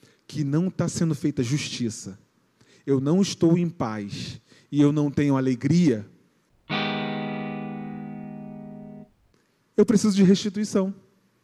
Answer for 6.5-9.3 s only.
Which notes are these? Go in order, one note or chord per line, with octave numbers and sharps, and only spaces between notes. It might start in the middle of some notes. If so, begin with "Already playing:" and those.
D#3 G#3 B3 G4